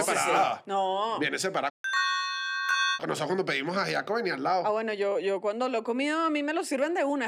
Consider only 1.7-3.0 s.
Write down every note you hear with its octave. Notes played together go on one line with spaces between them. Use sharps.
G6
C#6 F#6 A#6
C#6 F#6 G6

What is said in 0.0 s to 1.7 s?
separada. No. Viene separada.